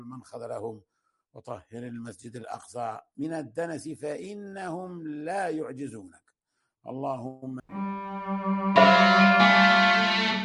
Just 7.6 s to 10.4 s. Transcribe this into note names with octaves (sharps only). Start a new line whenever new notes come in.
G3
F#3 F4 C5 E5 B5
A3 G#5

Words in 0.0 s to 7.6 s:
من خذلهم. وطهر المسجد الأقصى من الدنس فإنهم لا يعجزونك. اللهم